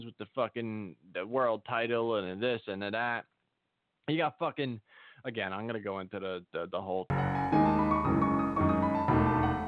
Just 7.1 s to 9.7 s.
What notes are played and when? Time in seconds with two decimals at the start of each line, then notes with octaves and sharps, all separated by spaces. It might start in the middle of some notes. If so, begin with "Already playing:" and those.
Already playing: F#1 F#2 C#3
7.18 F#5
7.35 G#5
7.52 D#2 D#3 G#3 D#4 G#5
7.66 A5
7.78 B5
7.91 C#6
8.04 F#1 F#2 E3 G#3 D#6
8.22 C#6
8.39 D#6
8.56 F#2 D#3 G#3 D#4 C#6
8.69 D#6
8.82 B5
8.95 A5
9.08 E1 D#2 D#3 A3 B5
9.26 A5
9.43 F#5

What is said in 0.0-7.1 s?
with the fucking the world title and this and that. You got fucking again. I'm gonna go into the the, the whole